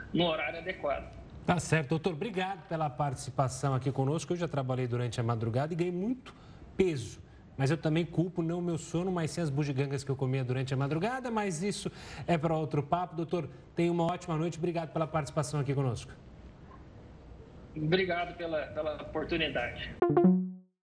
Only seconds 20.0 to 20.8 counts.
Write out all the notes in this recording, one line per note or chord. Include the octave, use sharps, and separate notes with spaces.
F4
D3
F4
F#3